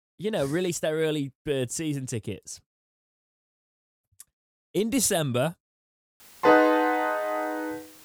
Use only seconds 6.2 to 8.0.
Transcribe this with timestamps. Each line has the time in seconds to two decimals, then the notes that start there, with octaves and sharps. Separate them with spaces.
6.43 D#4 G#4 B4 F#5 A5 C6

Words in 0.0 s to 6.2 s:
you know, release their early bird season tickets in December